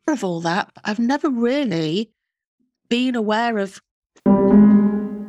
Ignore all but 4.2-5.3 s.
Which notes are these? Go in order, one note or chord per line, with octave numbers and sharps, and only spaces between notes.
G3
G#3